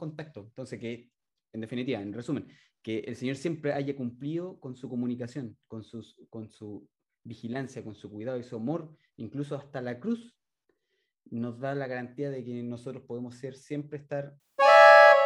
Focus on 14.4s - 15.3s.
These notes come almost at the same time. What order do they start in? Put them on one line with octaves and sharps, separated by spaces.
C#5 G#5 D5 E5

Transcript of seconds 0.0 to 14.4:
contacto. Entonces, que en definitiva, en resumen, que el Señor siempre haya cumplido con su comunicación, con, sus, con su vigilancia, con su cuidado y su amor, incluso hasta la cruz, nos da la garantía de que nosotros podemos ser, siempre estar,